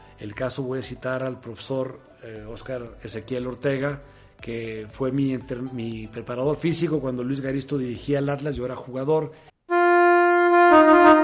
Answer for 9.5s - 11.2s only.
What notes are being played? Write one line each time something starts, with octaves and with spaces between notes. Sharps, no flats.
F4
F4
D#4
D#4
F4
D#4